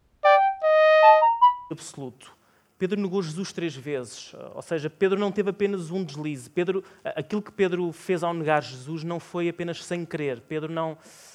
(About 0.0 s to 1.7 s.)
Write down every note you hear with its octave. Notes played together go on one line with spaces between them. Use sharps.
D5 G5
D#5
A5
A#5
B5